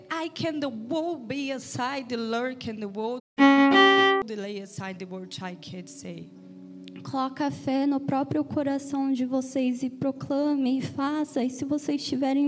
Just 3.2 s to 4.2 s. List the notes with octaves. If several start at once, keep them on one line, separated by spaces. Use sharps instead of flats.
C#4
G4